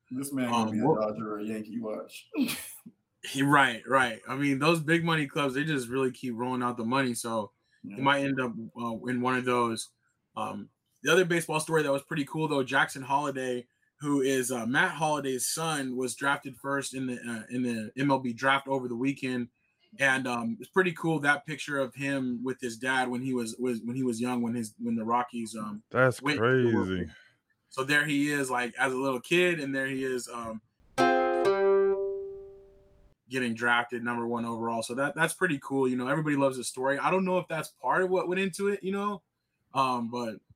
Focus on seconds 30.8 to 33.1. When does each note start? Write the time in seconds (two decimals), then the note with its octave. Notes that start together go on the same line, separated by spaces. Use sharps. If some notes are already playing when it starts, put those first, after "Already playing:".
30.98 C4 F4 G#4
31.45 G3